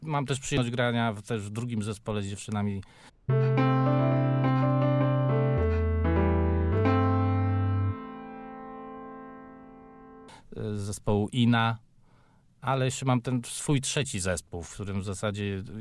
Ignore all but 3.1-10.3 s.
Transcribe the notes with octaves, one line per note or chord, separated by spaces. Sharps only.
C3 A3
C4
D4
E4
D4
C4
D4
D4
C4
A3
E2 A3
E3
G3
G2 A3
C4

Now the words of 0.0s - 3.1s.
Mam też przyjemność grania w, też w drugim zespole z dziewczynami